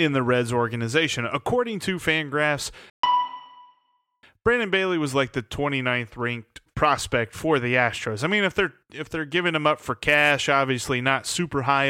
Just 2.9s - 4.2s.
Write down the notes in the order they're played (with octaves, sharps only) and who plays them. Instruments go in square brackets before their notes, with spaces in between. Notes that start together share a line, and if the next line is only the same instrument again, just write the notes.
[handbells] B5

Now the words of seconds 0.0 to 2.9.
in the Reds organization. According to Fangraphs,